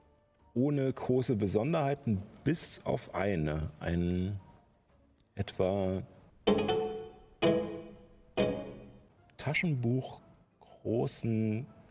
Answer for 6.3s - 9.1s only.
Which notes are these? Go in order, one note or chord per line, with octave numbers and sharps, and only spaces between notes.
G#2 D#3 G#3 C#4 A4
G#4
F#4 A4
A2 E3 G#3 E4 G#4
B2 G#3 C#4 D#4